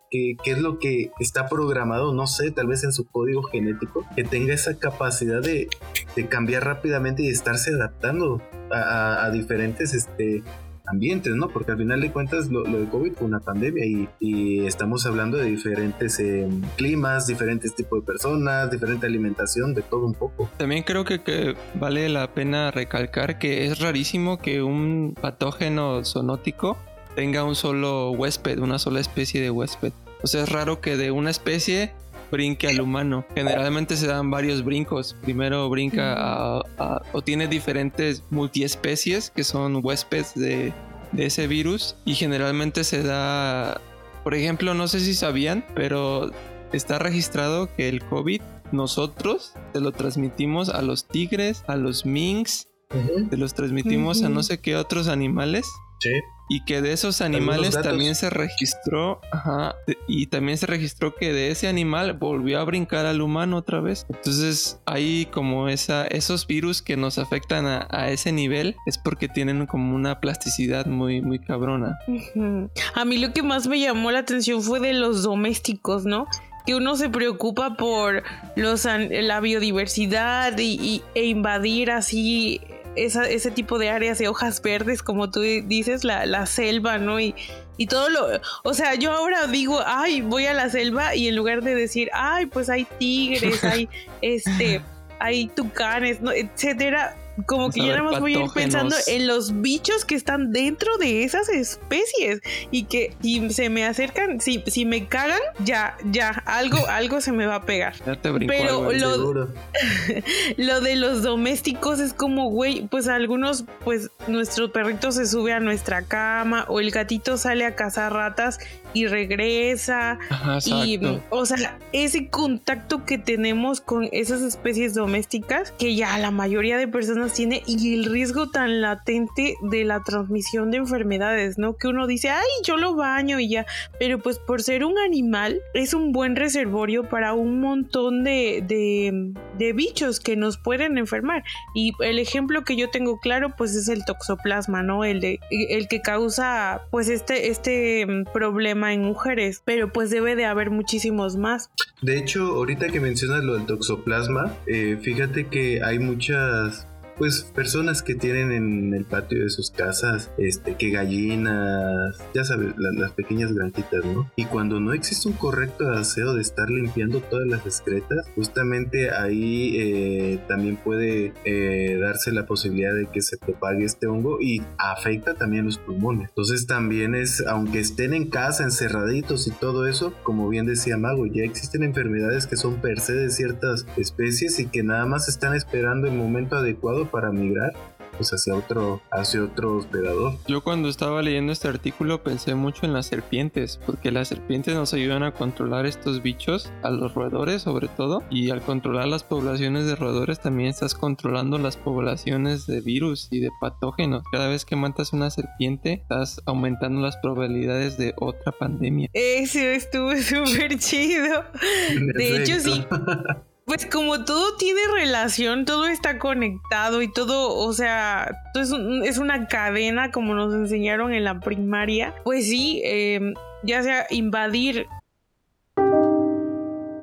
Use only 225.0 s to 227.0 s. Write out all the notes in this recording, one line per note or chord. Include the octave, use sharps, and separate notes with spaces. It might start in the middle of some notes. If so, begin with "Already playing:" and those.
G4
D#4